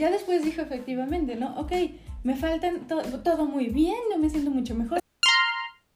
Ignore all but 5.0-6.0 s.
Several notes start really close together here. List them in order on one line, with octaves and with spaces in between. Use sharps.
F6 C6 A#5